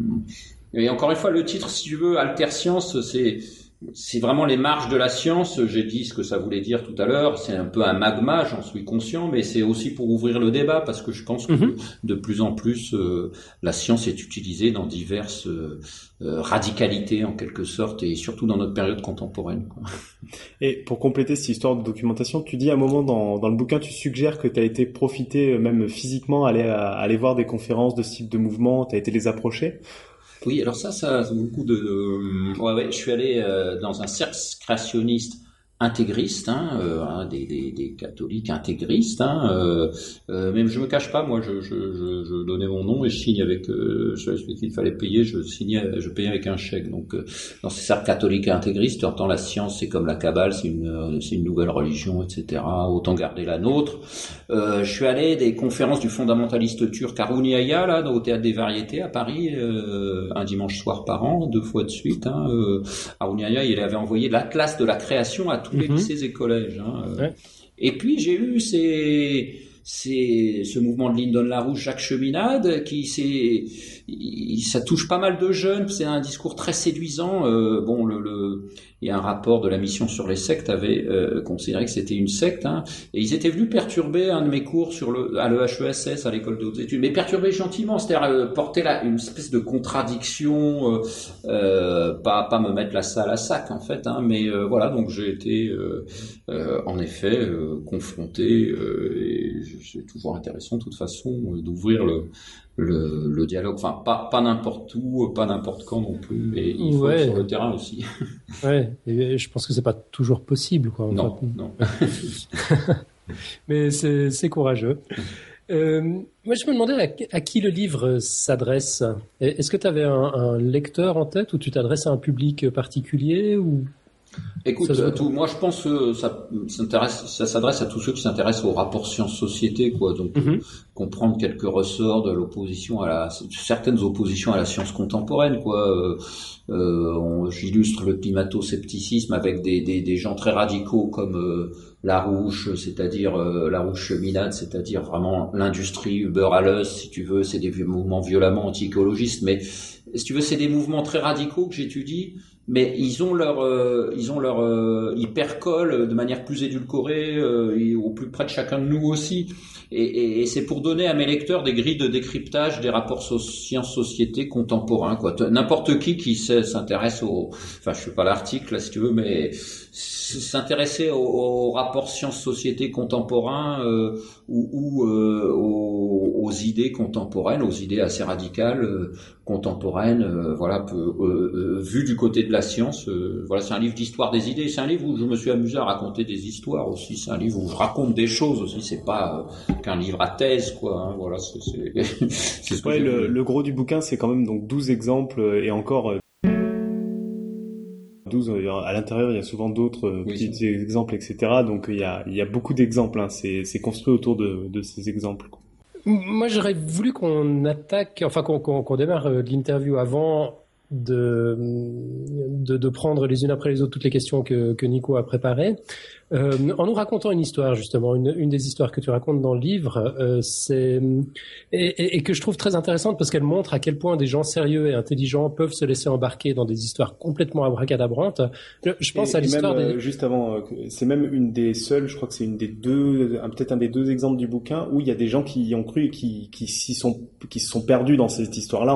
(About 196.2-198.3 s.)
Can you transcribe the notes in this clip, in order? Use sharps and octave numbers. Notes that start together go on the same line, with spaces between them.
F#3 A3